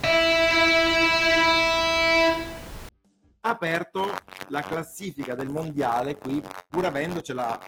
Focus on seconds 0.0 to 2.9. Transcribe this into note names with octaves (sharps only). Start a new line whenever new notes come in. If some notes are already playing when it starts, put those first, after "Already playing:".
E4 E5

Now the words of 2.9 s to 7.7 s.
aperto la classifica del mondiale qui, pur avendocela.